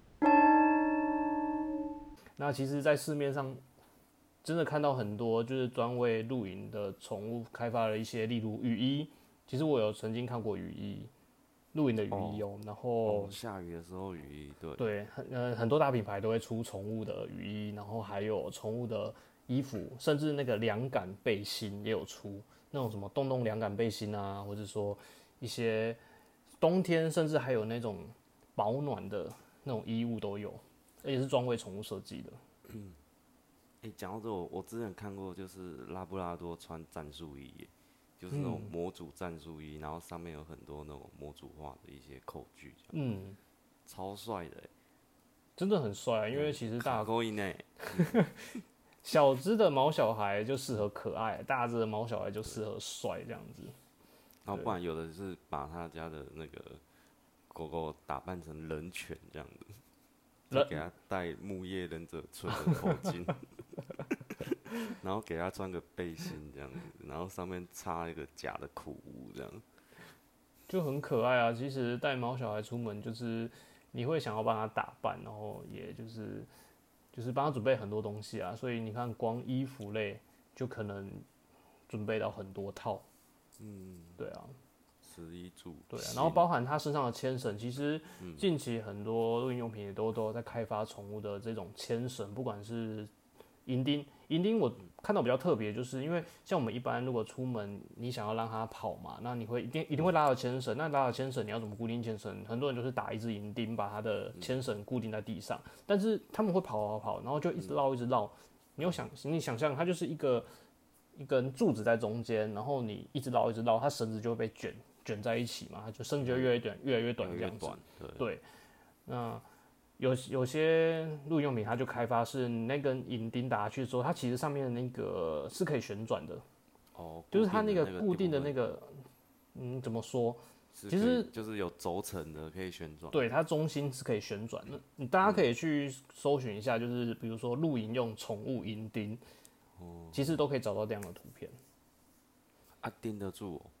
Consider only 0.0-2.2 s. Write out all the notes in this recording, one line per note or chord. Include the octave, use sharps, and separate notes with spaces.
D4 D#4 C#5 A5